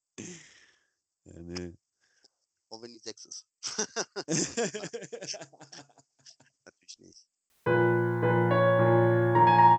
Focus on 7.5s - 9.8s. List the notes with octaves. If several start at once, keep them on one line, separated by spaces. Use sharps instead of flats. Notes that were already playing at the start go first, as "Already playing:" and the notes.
A#2 F3 B4
A#2 F3 B4
C#5
A#2 F3
A#2 F3 A#5
G#5
A#5